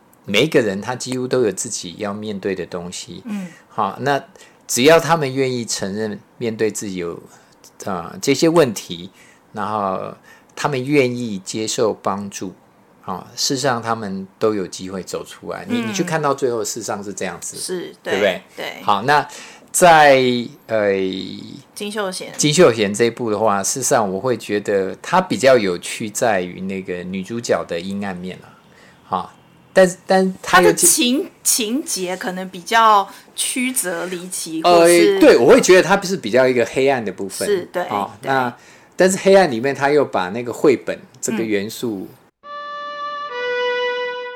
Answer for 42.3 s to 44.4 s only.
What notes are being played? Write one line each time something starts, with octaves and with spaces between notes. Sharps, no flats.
D5
B4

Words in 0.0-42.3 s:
每一个人，他几乎都有自己要面对的东西。嗯，好，那只要他们愿意承认面对自己有啊、呃、这些问题，然后他们愿意接受帮助，啊，事实上他们都有机会走出来。嗯、你你去看到最后，事实上是这样子，是对，对不对？对。好，那在呃金秀贤金秀贤这一部的话，事实上我会觉得它比较有趣，在于那个女主角的阴暗面了。好，但是但她的情情节可能比较曲折离奇。呃，对，我会觉得它不是比较一个黑暗的部分。是对。啊，那但是黑暗里面，他又把那个绘本这个元素